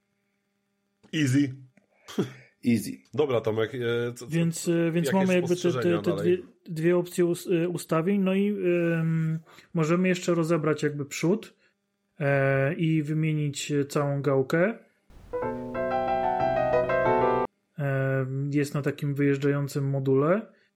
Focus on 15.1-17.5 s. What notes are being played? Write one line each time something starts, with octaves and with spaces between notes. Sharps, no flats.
B4
B2 A4 C5
F#3 C5 E5
E5 G5
F#3 E5 G5
F#5 A5
C2 E5 G5
D#5 F#5
F#3 B4 D#5
D#5
C5 E5
B2 F#4 A4
G4 B4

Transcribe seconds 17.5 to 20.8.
E, jest na takim wyjeżdżającym module,